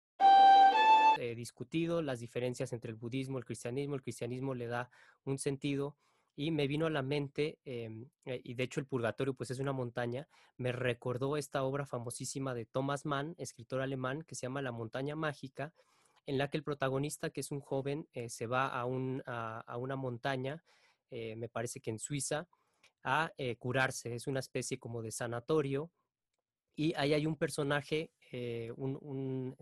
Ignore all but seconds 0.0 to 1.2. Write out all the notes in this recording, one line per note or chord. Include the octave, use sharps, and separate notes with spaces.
G5
A5